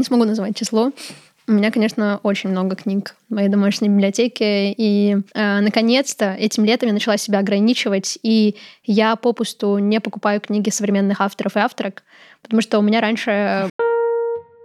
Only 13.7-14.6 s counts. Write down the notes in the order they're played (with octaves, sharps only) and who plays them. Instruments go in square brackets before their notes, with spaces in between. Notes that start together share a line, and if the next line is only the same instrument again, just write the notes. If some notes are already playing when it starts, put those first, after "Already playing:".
[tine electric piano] A#4